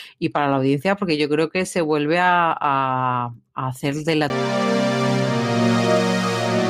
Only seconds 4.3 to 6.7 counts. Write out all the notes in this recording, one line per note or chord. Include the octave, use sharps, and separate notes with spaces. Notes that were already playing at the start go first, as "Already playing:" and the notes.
Already playing: C3 G3 A#3 D5
A#2 F#3 A#3 D#5
A2 F#3 A3 D5